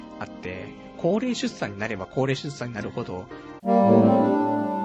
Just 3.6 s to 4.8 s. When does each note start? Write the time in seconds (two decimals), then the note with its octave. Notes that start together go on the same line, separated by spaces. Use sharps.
3.65 G3 A#3
3.83 A2 A#3
4.02 G3 C4
4.20 A2 D4
4.39 A2
4.58 G3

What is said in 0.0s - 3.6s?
だって、高齢出産になれば高齢出産になるほど、